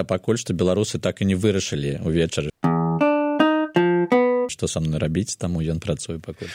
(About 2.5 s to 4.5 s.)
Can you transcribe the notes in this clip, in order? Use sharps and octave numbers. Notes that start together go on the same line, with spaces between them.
E2
D4
D#4
F3
B3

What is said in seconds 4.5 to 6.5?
што са мной рабіць таму ён працуе пакуль